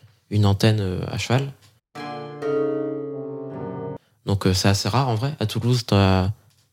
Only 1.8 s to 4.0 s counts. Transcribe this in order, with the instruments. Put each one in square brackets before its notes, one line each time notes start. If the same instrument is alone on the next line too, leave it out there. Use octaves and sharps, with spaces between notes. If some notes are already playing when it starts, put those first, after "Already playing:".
[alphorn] A#2 [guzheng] D3 G#5 C6 [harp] D4
[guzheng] C#3 [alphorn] D#4 [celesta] A4
[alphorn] C3
[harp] F#2 A#2 D3